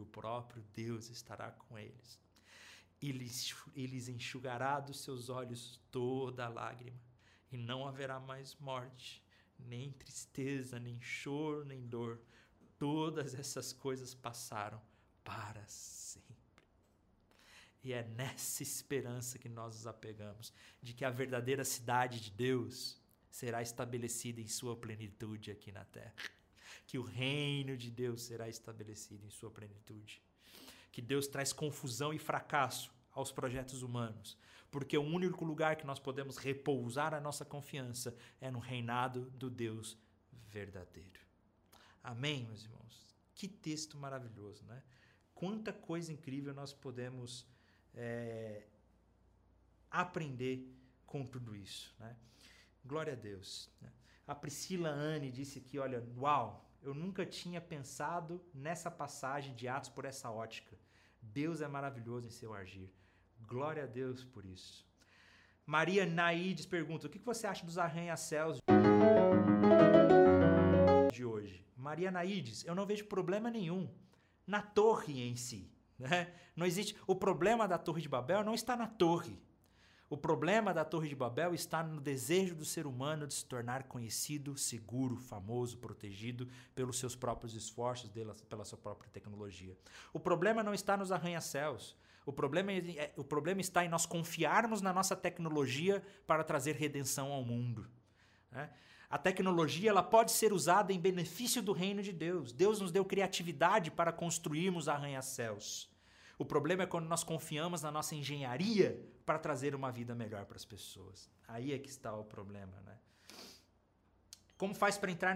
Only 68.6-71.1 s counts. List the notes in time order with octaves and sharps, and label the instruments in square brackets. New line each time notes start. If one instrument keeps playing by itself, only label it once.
[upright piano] G#2 [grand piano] F#4
[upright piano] G#2 [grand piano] G#4
[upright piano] A3
F#3
G#2
G#2
[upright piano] G#3 [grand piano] G#4
[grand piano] E4
[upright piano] E3 [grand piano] D#4
[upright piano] C#4 [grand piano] E4
[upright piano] C#4 [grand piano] F#4
[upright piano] F#2
E3
F#2
C#4
[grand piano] G#4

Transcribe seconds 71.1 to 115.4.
de hoje? Maria Naides, eu não vejo problema nenhum na torre em si. Né? Não existe. O problema da Torre de Babel não está na torre. O problema da Torre de Babel está no desejo do ser humano de se tornar conhecido, seguro, famoso, protegido pelos seus próprios esforços, pela sua própria tecnologia. O problema não está nos arranha-céus. O problema, é, é, o problema está em nós confiarmos na nossa tecnologia para trazer redenção ao mundo. Né? A tecnologia ela pode ser usada em benefício do reino de Deus. Deus nos deu criatividade para construirmos arranha-céus. O problema é quando nós confiamos na nossa engenharia para trazer uma vida melhor para as pessoas. Aí é que está o problema, né? Como faz para entrar